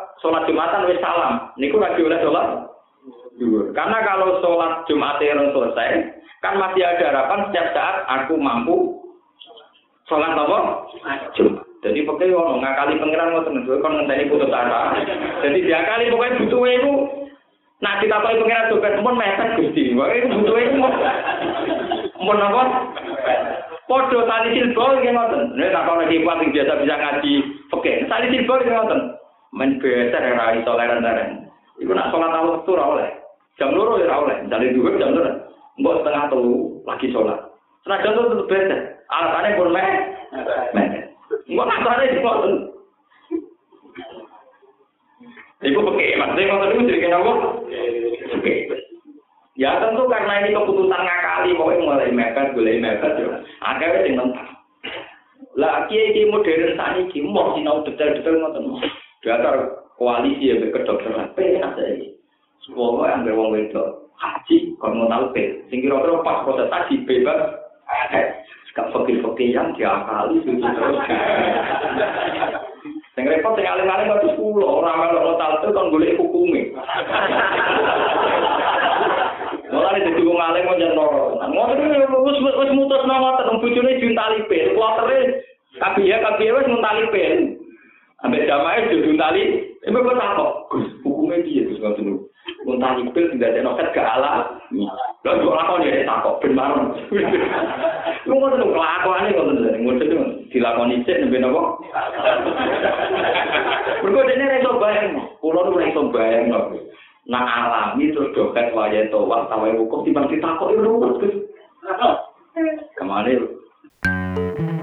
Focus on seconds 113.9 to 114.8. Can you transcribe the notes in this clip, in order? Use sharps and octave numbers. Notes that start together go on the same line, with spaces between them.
F#2 G6
A4
D#3 E3